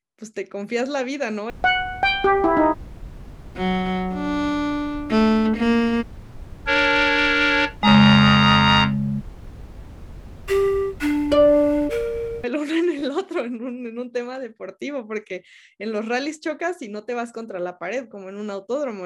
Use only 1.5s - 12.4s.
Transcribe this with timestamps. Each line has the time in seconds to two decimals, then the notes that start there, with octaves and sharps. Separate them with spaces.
1.64 F#5
2.03 G5
2.24 G4
2.44 E4
2.57 D#4
3.57 F#3
4.14 D4
5.11 A3
5.57 A#3
6.67 D4 A#4 C#5
7.83 F2 C#3 G#3 A#5 D#6
10.48 G4
11.01 D4
11.32 D5
11.90 A#4